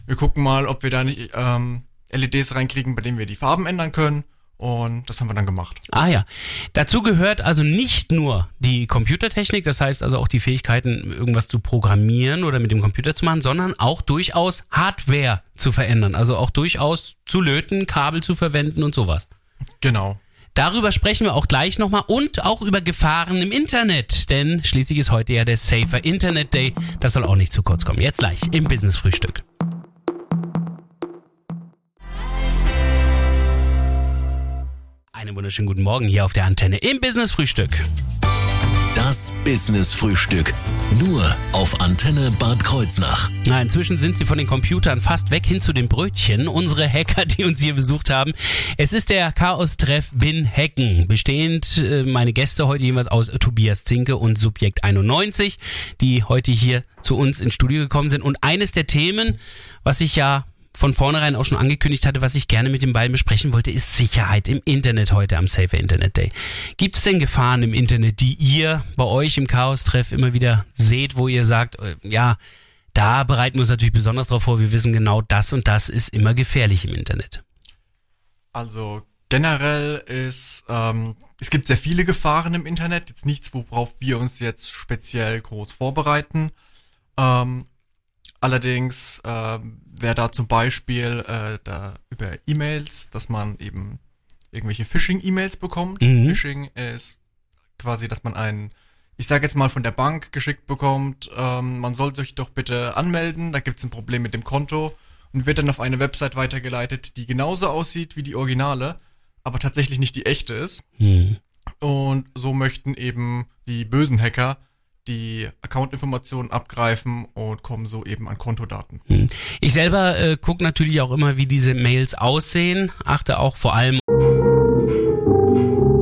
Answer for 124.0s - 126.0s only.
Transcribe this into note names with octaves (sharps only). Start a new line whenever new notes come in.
C2 A#4
C2 A#4
A4
C2 A#4
B2 A4
E3 A4
E3
A4
E3 G#4
G2 G4
B2
B2
G#4
C#2 G4